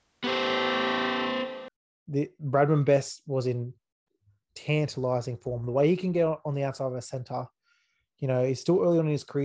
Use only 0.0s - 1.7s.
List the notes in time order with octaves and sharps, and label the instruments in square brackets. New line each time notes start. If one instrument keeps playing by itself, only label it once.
[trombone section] A1 A3 G4 [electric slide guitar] B3 C5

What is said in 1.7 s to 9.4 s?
The Bradman Best was in tantalizing form. The way he can get on the outside of a center, you know, he's still early on in his career.